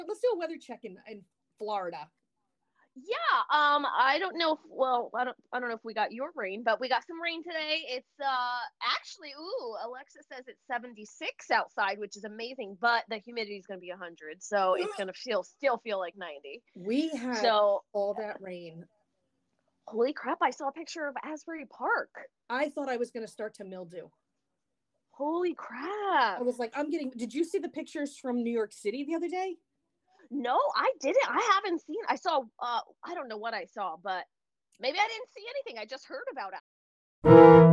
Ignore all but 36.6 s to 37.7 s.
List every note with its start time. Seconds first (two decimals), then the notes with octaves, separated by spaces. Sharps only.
37.26 E3 A#4